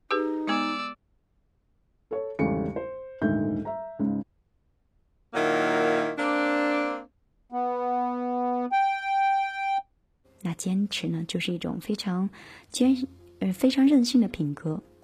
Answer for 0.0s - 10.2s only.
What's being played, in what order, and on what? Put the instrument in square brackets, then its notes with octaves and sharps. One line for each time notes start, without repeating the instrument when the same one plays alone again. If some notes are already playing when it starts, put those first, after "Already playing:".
[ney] D#4 [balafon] G4 G#4 B4
[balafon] G#3 B3 [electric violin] D5 E6
[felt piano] A4 C#5
G#1 E2 C#3 G3 A3 C#7
C5
D#1 D2 G#2 D#3 E5 G6
E5 A#5
C#2 G#2 C#3
[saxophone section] A#2 D#3 F#3 A#3 E4
A#3 C4 D4
[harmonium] B3
G5